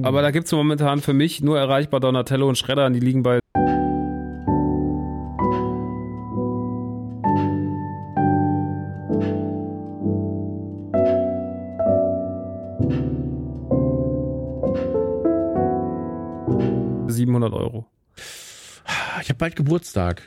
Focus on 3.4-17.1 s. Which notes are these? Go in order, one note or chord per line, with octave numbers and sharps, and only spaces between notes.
D2 D3 F#3 B3 G5
D2 D3 F#3 B3 A5
A2 F#3 B3 B5
A2 F#3 B3
G2 D3 F#3 A5
G2 D3 F#3 G5
G2 E3 A3
G2 E3 A3
F#2 F#3 B3 E5
E5
F#2 F#3 B3 D5
D2 C3 E3 B3
D2 C3 E3 B3 C5
F#2 E3 B3 C5
A4
E4
F#2 E3 B3 F#4
C2 B2 G3 B3